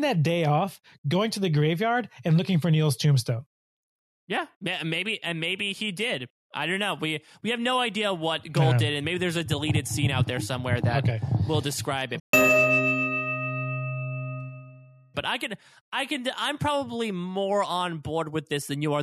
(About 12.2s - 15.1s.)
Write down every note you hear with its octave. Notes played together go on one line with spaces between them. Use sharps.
C3 D#5 E7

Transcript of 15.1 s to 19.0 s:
But I can, I can, I'm probably more on board with this than you are.